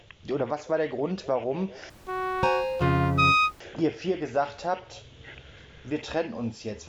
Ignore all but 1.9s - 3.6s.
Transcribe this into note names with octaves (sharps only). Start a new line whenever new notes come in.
F#4
C5 G#5 A#5
F2 C#3 F4
D#6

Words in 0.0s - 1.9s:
oder was war der Grund, warum